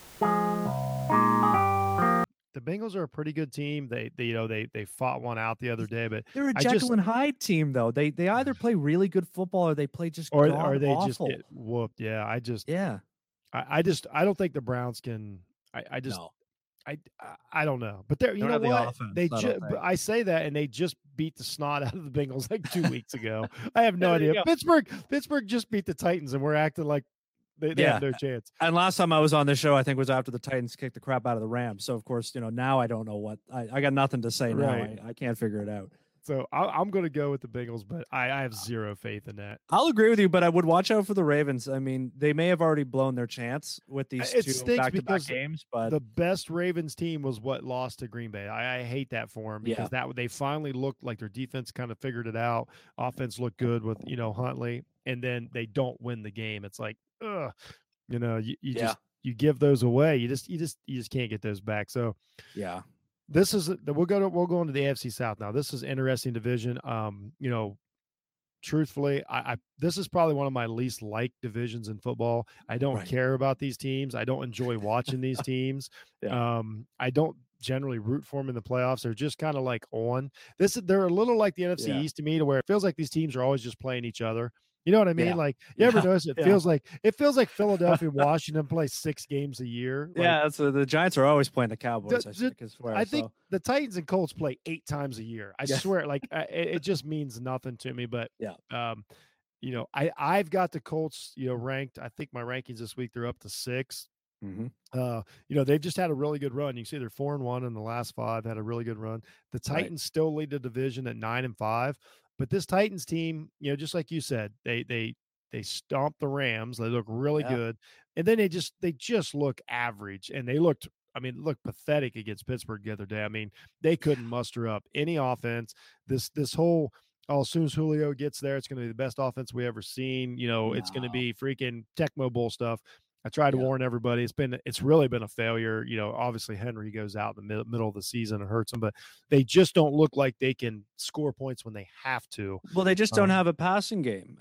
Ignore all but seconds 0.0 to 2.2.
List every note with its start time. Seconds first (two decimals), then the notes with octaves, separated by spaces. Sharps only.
0.21 F3 G#3 G#4
0.66 C2
1.10 A#2 G#3 D#4
1.43 G#4
1.54 G2 G4
1.98 F3 A#3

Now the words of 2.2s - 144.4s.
the Bengals are a pretty good team. They, they, you know, they they fought one out the other day, but they're a Jekyll just, and Hyde team, though. They they either play really good football or they play just or or they awful. just get whooped. Yeah, I just yeah, I, I just I don't think the Browns can. I, I just no. I, I don't know, but they're you know what the they just I say that and they just beat the snot out of the Bengals like two weeks ago. I have no idea. Pittsburgh Pittsburgh just beat the Titans and we're acting like they, they yeah. have no chance. And last time I was on this show, I think was after the Titans kicked the crap out of the Rams. So of course, you know, now I don't know what I, I got nothing to say right. now. I, I, can't figure it out. So I, am going to go with the Bengals, but I, I, have zero faith in that. I'll agree with you, but I would watch out for the Ravens. I mean, they may have already blown their chance with these it two back-to-back games, but the best Ravens team was what lost to Green Bay. I, I hate that for them because yeah. that they finally looked like their defense kind of figured it out. Offense looked good with you know Huntley, and then they don't win the game. It's like, ugh, you know, you, you yeah. just you give those away. You just you just you just can't get those back. So yeah, this is we'll go to we'll go into the AFC South now. This is interesting division. Um, you know, truthfully, I, I, this is probably one of my least liked divisions in football. I don't right. care about these teams. I don't enjoy watching these teams. yeah. Um, I don't generally root for them in the playoffs. They're just kind of like on this. They're a little like the NFC yeah. East to me, to where it feels like these teams are always just playing each other. You know what I mean? Yeah. Like you ever yeah. notice it yeah. feels like it feels like Philadelphia Washington play six games a year. Like, yeah, so the Giants are always playing the Cowboys. The, I, think, I, swear, I think the Titans and Colts play eight times a year. I swear, like it, it, just means nothing to me. But yeah, um, you know, I I've got the Colts, you know, ranked. I think my rankings this week they're up to 6 mm-hmm. Uh, you know, they've just had a really good run. You can see they're four and one in the last five, had a really good run. The Titans right. still lead the division at nine and five. But this Titans team, you know, just like you said, they they they stomp the Rams. They look really yeah. good, and then they just they just look average, and they looked. I mean, look pathetic against Pittsburgh the other day. I mean, they couldn't muster up any offense. This this whole oh, as soon as Julio gets there, it's going to be the best offense we ever seen. You know, no. it's going to be freaking Tecmo Bowl stuff. I tried to yeah. warn everybody. It's been it's really been a failure. You know, obviously Henry goes out in the mid- middle of the season and hurts them, but they just don't look like they can score points when they have to. Well, they just don't um, have a passing game.